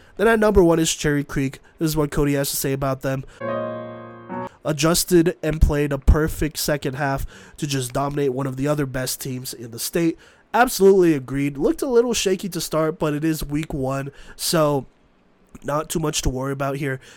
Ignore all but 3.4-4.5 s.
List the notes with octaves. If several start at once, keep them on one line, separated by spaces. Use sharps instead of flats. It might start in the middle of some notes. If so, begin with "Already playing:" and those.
Already playing: A#2 F3 G#3 C5 C#5
D#5
B2 F#3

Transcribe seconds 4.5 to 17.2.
Adjusted and played a perfect second half to just dominate one of the other best teams in the state. Absolutely agreed. Looked a little shaky to start, but it is week one, so not too much to worry about here.